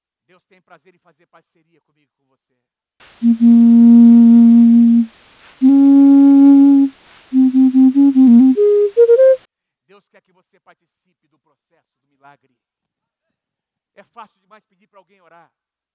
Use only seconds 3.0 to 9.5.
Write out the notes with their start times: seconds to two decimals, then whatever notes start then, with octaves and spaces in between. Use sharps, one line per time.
3.22 A#3
3.40 A#3
5.62 C4
5.69 C#4
7.33 C4
7.53 C4
7.73 C4
7.95 C#4
8.14 C4
8.28 A#3
8.40 C4
8.56 G#4
8.97 A#4
9.08 A#4
9.17 C5